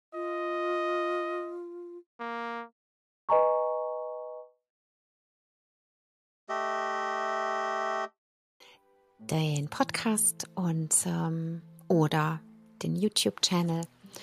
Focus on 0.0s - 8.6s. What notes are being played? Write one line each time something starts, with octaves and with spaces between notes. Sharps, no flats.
F4 D#5
A#3
B4 D#5 G#5 A#5 C#6
A3 G4 D#5 E5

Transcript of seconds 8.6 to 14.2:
den Podcast und ähm, oder den YouTube-Channel